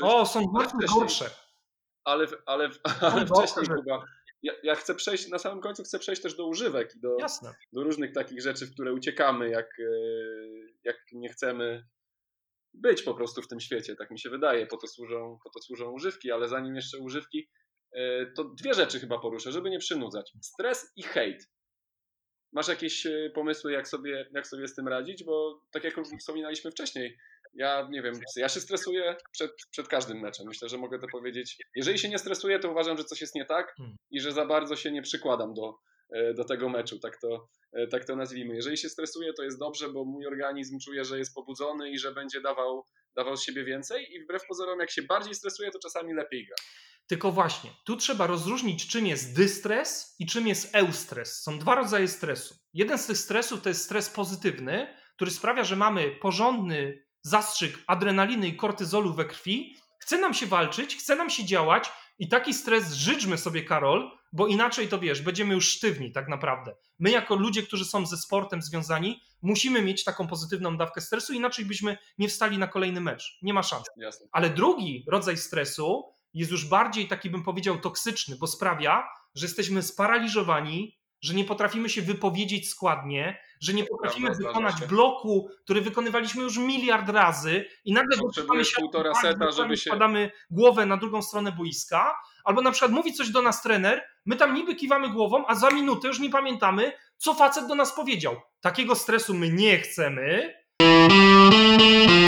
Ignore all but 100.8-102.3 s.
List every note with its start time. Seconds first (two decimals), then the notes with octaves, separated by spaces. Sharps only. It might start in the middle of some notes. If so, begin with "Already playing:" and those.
Already playing: E3
101.10 G3
101.51 A3
101.79 A3
102.08 F3